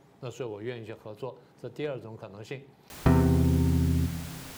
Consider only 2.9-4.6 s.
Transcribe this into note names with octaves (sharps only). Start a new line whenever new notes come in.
E2 C3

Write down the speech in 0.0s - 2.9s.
那所以我愿意去合作，这第二种可能性。